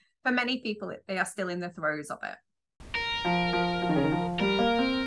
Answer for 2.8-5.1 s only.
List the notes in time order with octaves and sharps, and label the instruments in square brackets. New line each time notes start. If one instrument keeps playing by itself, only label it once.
[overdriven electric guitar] A#4
[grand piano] F3
F3
F3
D#3
C#3
D#3
F3
[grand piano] G3 [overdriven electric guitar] A#4
[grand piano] A#3
C4